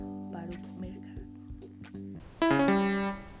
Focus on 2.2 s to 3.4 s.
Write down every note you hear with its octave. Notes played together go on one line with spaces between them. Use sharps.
E4
C#3
C#4
G3